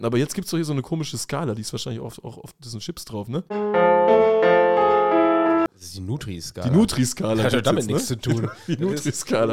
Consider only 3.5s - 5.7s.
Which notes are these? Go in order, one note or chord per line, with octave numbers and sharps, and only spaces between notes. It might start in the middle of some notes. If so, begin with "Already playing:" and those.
Already playing: G#3
F3
A3
F3
G#4
E4
E4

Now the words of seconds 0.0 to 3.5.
Aber jetzt gibt es doch hier so eine komische Skala, die ist wahrscheinlich auch, auch auf diesen Chips drauf, ne?